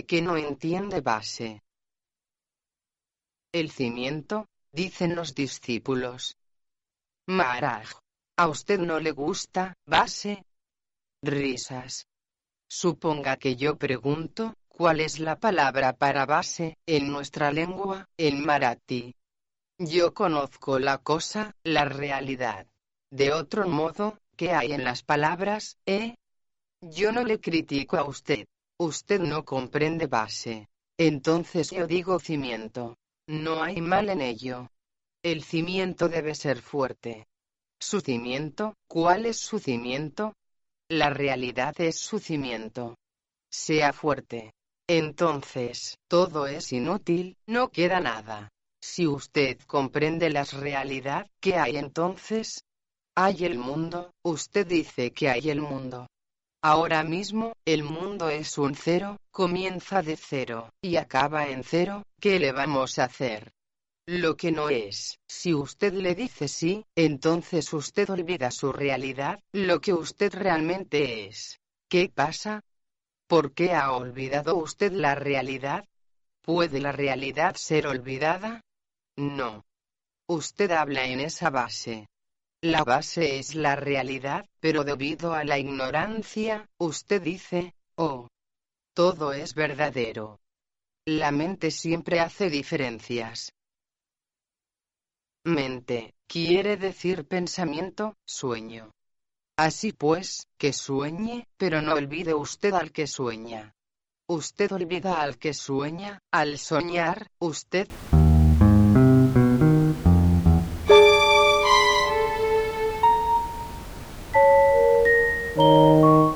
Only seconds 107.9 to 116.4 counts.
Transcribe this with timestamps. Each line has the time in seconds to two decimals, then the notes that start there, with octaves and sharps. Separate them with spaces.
108.13 D#2
108.61 G#2
108.95 C3
109.36 B2
109.61 D#3
110.06 F2
110.46 E2
110.89 G#4 D5 A5 D6
111.66 B5 C6 B6
112.08 A4
113.03 A#5
114.34 C#5 A5 B6
114.74 A#4
115.05 A#6
115.57 D#3 C#5 A#5 G7
116.03 C#6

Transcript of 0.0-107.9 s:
que no entiende base. El cimiento, dicen los discípulos. Maharaj, ¿a usted no le gusta base? Risas. Suponga que yo pregunto, ¿cuál es la palabra para base, en nuestra lengua, en marathi? Yo conozco la cosa, la realidad. De otro modo, ¿qué hay en las palabras, eh? Yo no le critico a usted. Usted no comprende base. Entonces yo digo cimiento. No hay mal en ello. El cimiento debe ser fuerte. ¿Su cimiento? ¿Cuál es su cimiento? La realidad es su cimiento. Sea fuerte. Entonces, todo es inútil, no queda nada. Si usted comprende la realidad, ¿qué hay entonces? Hay el mundo, usted dice que hay el mundo. Ahora mismo, el mundo es un cero, comienza de cero, y acaba en cero, ¿qué le vamos a hacer? Lo que no es, si usted le dice sí, entonces usted olvida su realidad, lo que usted realmente es. ¿Qué pasa? ¿Por qué ha olvidado usted la realidad? ¿Puede la realidad ser olvidada? No. Usted habla en esa base. La base es la realidad, pero debido a la ignorancia, usted dice, oh, todo es verdadero. La mente siempre hace diferencias. Mente, quiere decir pensamiento, sueño. Así pues, que sueñe, pero no olvide usted al que sueña. Usted olvida al que sueña, al soñar, usted